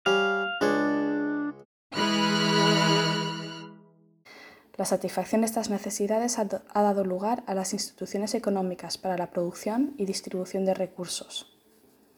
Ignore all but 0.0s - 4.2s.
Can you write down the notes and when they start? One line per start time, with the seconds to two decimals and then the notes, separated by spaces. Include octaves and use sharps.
0.06 G3 C#4 F5
0.61 C#2 G#3 D4 C#5
1.95 E3 G#3 B5 F6 F#6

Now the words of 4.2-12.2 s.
La satisfacción de estas necesidades ha dado lugar a las instituciones económicas para la producción y distribución de recursos.